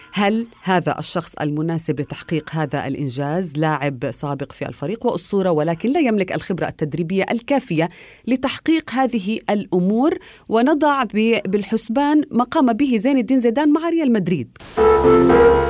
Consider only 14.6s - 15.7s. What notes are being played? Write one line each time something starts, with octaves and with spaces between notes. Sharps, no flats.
C#2 A4
C3 F3 A4
C#2 A#4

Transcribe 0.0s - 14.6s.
هل هذا الشخص المناسب لتحقيق هذا الإنجاز لاعب سابق في الفريق وأسطورة ولكن لا يملك الخبرة التدريبية الكافية لتحقيق هذه الأمور؟ ونضع بالحسبان ما قام به زين الدين زيدان مع ريال مدريد.